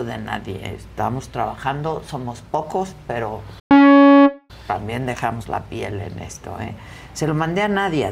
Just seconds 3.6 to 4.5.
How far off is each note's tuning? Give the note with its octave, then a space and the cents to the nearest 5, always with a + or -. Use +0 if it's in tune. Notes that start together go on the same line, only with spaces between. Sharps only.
C#4 +20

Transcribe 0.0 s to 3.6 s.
de nadie. Estamos trabajando, somos pocos, pero